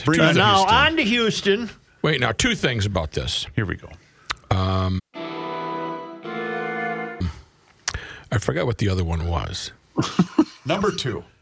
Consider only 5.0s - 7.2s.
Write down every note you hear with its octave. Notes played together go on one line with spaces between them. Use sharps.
E3 G3 B3 D4 E4
E3 A3 A#3 F4 F#5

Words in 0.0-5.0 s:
go. Bring Two on now, Houston. on to Houston. Wait, now two things about this. Here we go.